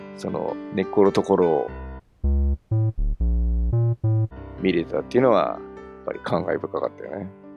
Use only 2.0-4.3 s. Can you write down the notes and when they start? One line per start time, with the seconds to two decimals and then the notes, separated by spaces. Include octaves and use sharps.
2.24 C#2
2.71 A2
2.98 D1
3.20 A#1
3.72 A#2
4.04 A2